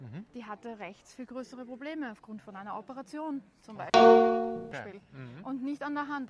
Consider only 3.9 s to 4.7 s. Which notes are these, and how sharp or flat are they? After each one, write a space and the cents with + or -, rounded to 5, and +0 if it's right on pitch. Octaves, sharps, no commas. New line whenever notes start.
A#3 -30 F#4 +0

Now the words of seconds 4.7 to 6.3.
Beispiel. Und nicht an der Hand.